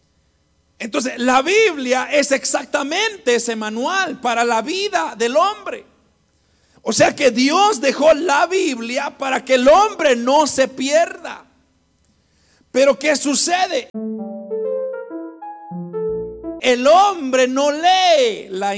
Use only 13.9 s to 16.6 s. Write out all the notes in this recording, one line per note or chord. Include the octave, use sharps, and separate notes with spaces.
A3
G3
A4
C5
A#4
E4
G#5
F3
A4
A#1
E4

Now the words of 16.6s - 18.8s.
El hombre no lee la